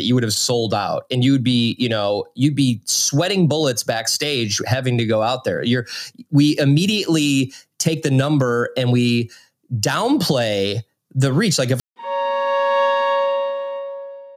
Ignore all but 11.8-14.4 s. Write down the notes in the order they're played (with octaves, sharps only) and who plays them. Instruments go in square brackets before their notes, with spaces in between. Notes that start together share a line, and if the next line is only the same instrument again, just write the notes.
[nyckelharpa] C#5 A#5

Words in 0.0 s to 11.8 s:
you would have sold out. And you would be you know you'd be sweating bullets backstage having to go out there. You're we immediately take the number and we downplay the reach. Like if